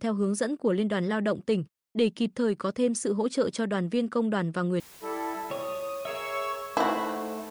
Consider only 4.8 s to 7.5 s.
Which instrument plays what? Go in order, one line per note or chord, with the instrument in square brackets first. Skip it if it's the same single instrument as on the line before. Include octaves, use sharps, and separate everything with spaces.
[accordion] G3 E4 A4
[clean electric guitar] C#5 [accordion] D#6
[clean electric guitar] G#4 A#4 E5 [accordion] C#5 C#6 E6
[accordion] A3 [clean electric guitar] D#4 C5 [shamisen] E4 F#4